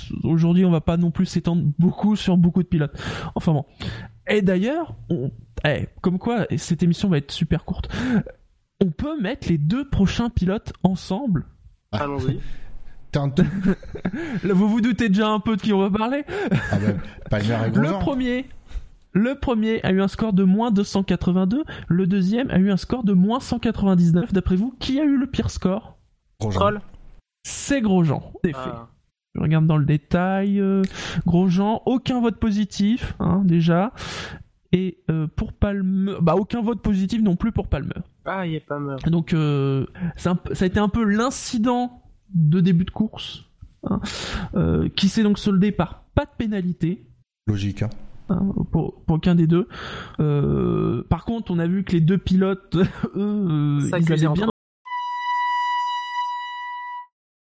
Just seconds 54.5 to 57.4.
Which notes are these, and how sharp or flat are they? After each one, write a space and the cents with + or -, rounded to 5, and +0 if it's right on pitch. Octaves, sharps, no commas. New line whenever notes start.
B5 -15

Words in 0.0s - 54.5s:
aujourd'hui, on va pas non plus s'étendre beaucoup sur beaucoup de pilotes. Enfin bon. Et d'ailleurs, on... eh, comme quoi, cette émission va être super courte. On peut mettre les deux prochains pilotes ensemble. Allons-y. Tant- Là, vous vous doutez déjà un peu de qui on va parler. ah ben, et Le premier, le premier a eu un score de moins 282. Le deuxième a eu un score de moins 199. D'après vous, qui a eu le pire score? Grosjean. C'est Grosjean. C'est fait. Ah. Je regarde dans le détail. euh, Grosjean, aucun vote positif, hein, déjà. Et euh, pour Palmer, bah aucun vote positif non plus pour Palmer. Ah, il est pas mort. Donc euh, un ça a été un peu l'incident de début de course, hein, euh, qui s'est donc soldé par pas de pénalité Logique, hein. hein, pour, pour aucun des deux. Euh, par contre, on a vu que les deux pilotes, eux, euh, ils avaient bien